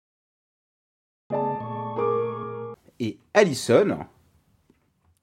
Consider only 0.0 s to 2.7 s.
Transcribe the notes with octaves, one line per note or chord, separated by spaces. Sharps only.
C#3 A3 B3 G#4 D5 A5
A#2 A3 C#6
G#4 A#4 D6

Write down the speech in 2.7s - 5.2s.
et Allison,